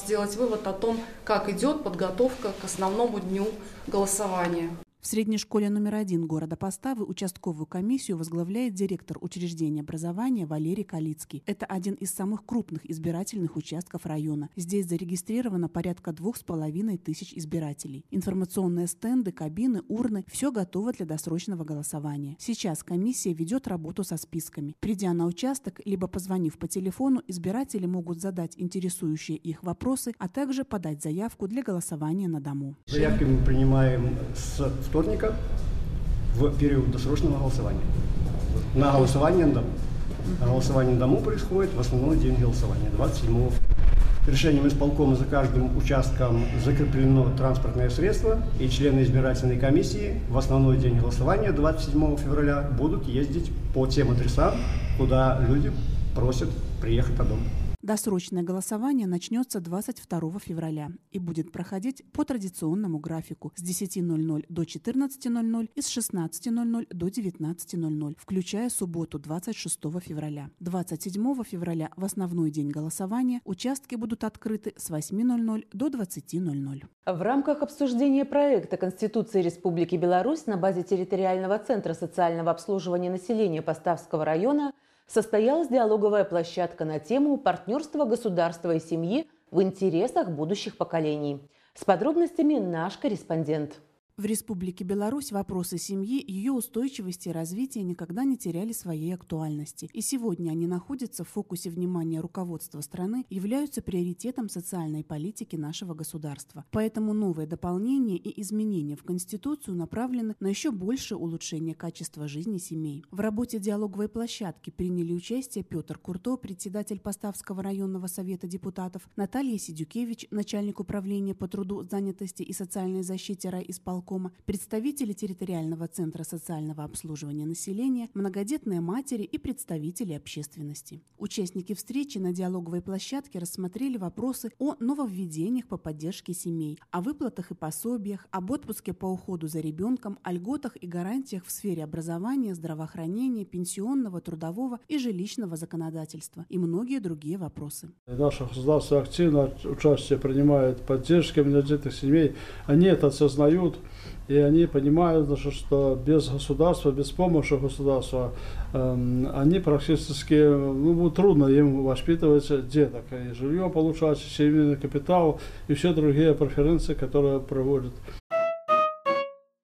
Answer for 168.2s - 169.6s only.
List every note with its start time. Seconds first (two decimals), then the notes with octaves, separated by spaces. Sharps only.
168.31 E5
168.69 D#5
169.06 C#5